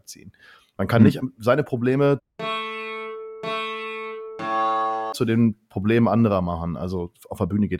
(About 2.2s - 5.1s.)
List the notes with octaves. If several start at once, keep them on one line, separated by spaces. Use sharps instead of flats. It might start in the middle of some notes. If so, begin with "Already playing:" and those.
A3
A3
A2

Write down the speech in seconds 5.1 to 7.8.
zu den Problemen anderer machen. Also auf der Bühne geht